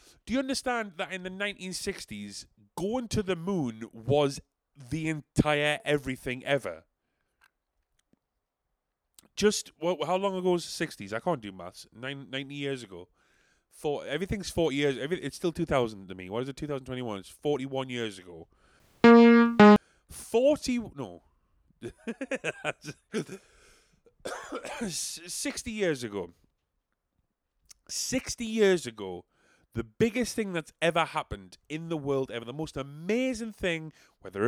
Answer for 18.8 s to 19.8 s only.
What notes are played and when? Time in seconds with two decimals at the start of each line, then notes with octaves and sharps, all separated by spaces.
19.04 A#3
19.59 G#3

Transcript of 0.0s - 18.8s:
do you understand that in the 1960s, going to the moon was the entire everything ever. Just well, how long ago was the sixties? I can't do maths. Nine, 90 years ago. For everything's forty years. Every, it's still two thousand to me. What is it? Two thousand twenty one. It's forty one years ago.